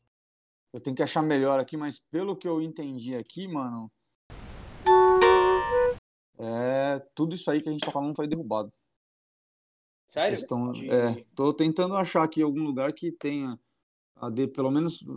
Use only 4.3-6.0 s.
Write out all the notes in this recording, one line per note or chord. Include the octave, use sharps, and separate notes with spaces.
F#4 A5
A#4 C5 D5
B4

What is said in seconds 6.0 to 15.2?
é tudo isso aí que a gente tá falando foi derrubado. Sério? Questão, De- é, tô tentando achar aqui algum lugar que tenha a de, pelo menos